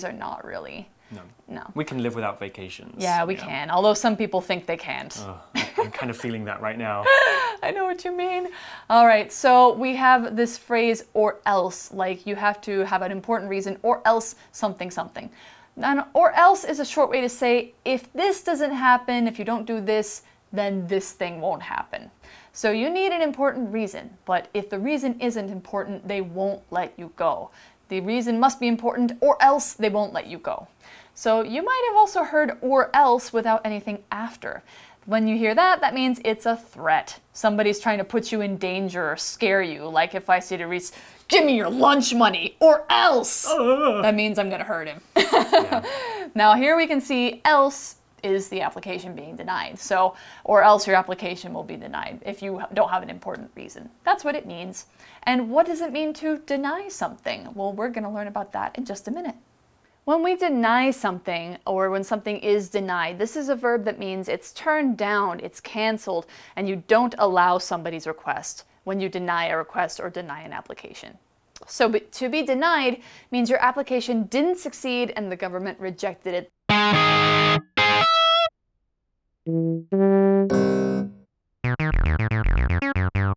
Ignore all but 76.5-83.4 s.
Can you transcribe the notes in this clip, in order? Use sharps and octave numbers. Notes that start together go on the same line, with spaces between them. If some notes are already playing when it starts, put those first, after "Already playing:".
G#3
D#3 G#4
G#4 C5
E5
E3
G3
C2 D#3 G3
B2
D#3
E1
D#2
A2
A2
F1
B1
F2
C#4
F#2
G2